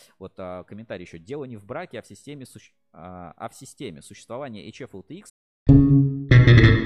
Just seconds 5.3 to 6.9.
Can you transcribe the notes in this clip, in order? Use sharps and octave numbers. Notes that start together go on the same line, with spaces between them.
C#3
B2
A#2
G#2
A2